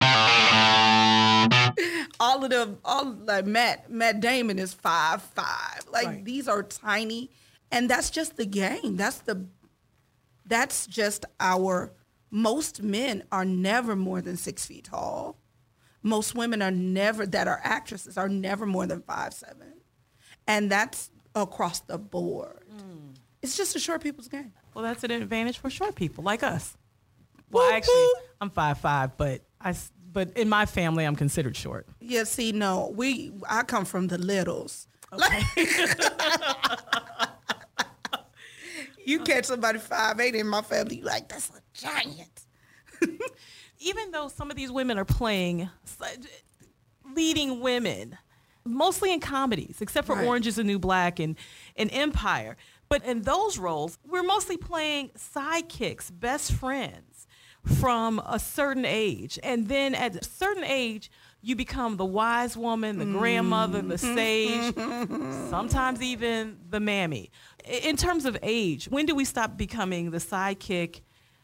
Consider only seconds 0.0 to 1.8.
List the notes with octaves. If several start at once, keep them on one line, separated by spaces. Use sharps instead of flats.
C3
A2
A#2
A2
A#2
A2
B2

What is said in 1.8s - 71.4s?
all of them, all like Matt Matt Damon is five five. Like Right. these are tiny, and that's just the game. That's the that's just our. Most men are never more than six feet tall. Most women are never that are actresses are never more than five seven, and that's across the board. Mm. It's just a short people's game. Well, that's an advantage for short people like us. Well, actually, I'm five five, but I but in my family, I'm considered short. Yeah, see, no, we I come from the littles. you uh-huh. catch somebody five eight in my family, like that's a giant. Even though some of these women are playing uh, leading women, mostly in comedies, except for Right. Orange is the New Black and, and Empire. But in those roles, we're mostly playing sidekicks, best friends from a certain age. And then at a certain age, you become the wise woman, the grandmother, the mm-hmm. sage, mm-hmm. sometimes even the mammy. In terms of age, when do we stop becoming the sidekick?